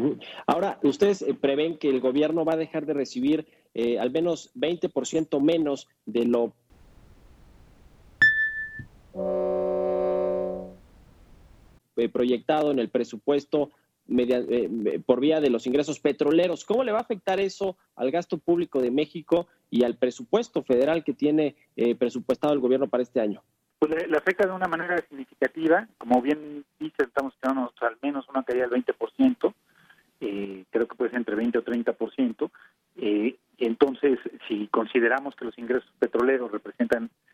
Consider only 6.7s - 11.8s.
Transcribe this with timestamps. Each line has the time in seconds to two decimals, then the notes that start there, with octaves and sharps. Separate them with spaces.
8.22 A6
9.15 F#2 F#3 C5 D5